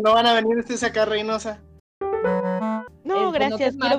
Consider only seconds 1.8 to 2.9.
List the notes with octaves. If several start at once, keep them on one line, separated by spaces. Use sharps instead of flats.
G4
A4
F#3 B4
F#3
A3